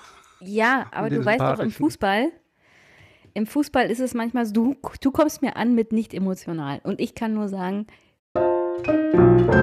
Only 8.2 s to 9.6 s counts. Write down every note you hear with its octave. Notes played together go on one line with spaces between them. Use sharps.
F4 C5 D#5 F5 A5
D#4 D#7
B1 F3
F1 C#2 F#3 C5 G6